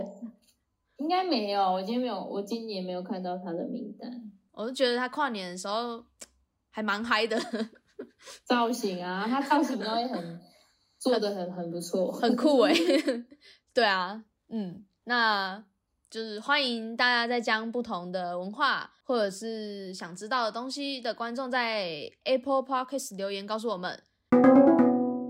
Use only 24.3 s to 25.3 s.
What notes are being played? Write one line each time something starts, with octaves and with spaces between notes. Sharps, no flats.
B3
C4
C#4
E4
B3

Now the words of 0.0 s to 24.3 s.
哦应该没有，我今天没有，我今年没有看到他的名单。我就觉得他跨年的时候还蛮嗨的。造型啊，他造型都会很做的很很不错， 很酷诶、对啊，嗯，那 就是欢迎大家再将不同的文化或者是想知道的东西的观众在 Apple Podcast 留言告诉我们。